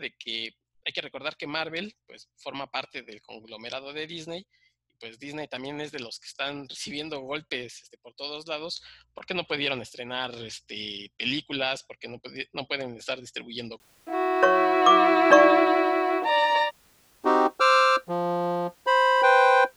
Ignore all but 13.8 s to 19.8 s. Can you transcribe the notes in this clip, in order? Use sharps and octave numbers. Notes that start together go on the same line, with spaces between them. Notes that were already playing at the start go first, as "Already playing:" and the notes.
E4 F#4
C#5 C#6
D6
D#4 D5 C#6
D5 A#5
C4 D#4 F#4 G4
C5 D6 E6 F6
F3
C5 B5
B4 C5 G5